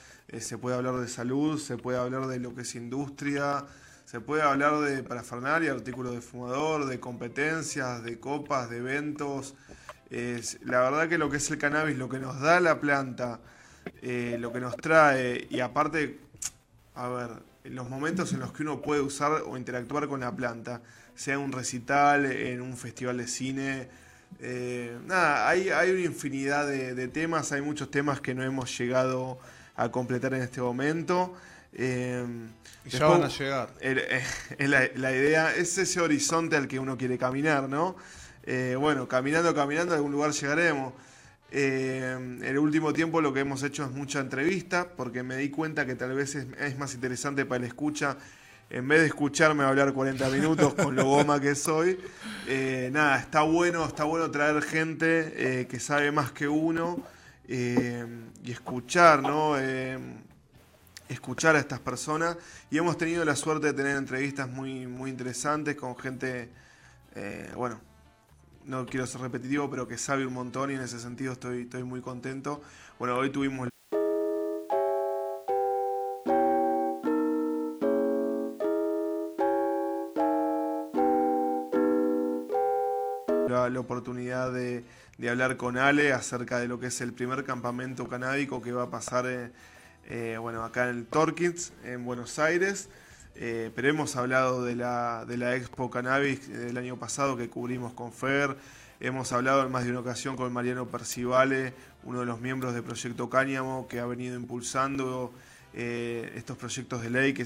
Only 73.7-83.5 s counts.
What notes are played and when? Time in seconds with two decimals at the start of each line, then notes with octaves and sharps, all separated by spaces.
73.92 E4 G#4 D#5
74.70 G4 C#5 E5 G#5
75.48 G4 B4 G5
76.26 B3 E4 G4 C#5 G5
77.03 B3 D#4 A#4
77.82 A#3 C#4 E4 G#4 C#5
78.60 E4 G#4 D#5
79.38 E4 G4 C#5 G#5
80.16 D#4 A#4 C#5 E5 G#5
80.94 B3 D#4 G4 B4 G5
81.72 B3 D#4 G4 B4
82.49 G#4 B4 G5
83.28 B3 E4 G#4 D#5